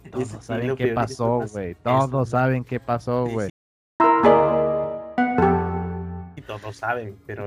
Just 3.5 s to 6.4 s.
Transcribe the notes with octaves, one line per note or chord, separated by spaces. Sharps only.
E4 A#4 A#5 C6 E6
D2 A#3 G#4 D5 D#5
B3 F#5
F2 G4 A4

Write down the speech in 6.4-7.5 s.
Sí, todos saben, pero...